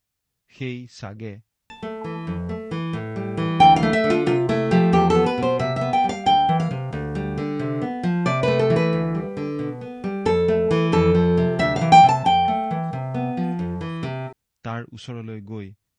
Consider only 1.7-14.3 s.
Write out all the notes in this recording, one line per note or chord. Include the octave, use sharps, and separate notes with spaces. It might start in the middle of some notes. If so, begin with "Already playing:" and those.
Already playing: A5
A3
E3
F2
A3
E3
A2
G3
E3
D2 G5
F5
A3
E5
D3
F4
C3 F4
A3 E4
F3 G4
E2 G4
B3 A4
B4
B2 C5
C3 E5
E5
B3
G5
G3
F5
D2 G5
E3
F5
C3
D2
G3
D3
C3
B3
F3
C3 D5
A3 B4
A4
E3
B4
D2
G3
D3
B2
B3
G3
F2 A4
A3
E3
F2 A4
F3
C3
D2 E5
F5
E3
G5
C3
A5
F2 G5
A3
E3
C3
B3
F3
F2
E3
C3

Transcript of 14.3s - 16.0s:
তাৰ ওচৰলৈ গৈ